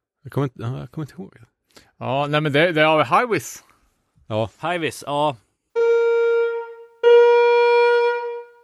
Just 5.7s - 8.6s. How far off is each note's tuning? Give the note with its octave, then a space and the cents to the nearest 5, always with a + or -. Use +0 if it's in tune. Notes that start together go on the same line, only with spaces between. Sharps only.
A#4 -5
A#4 +40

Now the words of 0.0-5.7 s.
Jag kommer inte, ja, jag kommer inte ihåg. ja, nej men det, det är Highways. Ja, Highvis, ja.